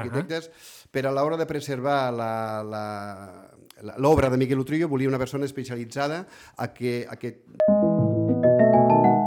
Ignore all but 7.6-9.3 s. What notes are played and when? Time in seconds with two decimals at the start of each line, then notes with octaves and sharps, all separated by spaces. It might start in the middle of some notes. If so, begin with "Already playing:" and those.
Already playing: D#5
7.68 G#3
7.82 E3
7.99 A2
8.13 E3
8.29 B3
8.43 B2 D#5
8.59 A3 E5
8.73 B2 G#5
8.90 D#3 A5
9.04 G#3 F#5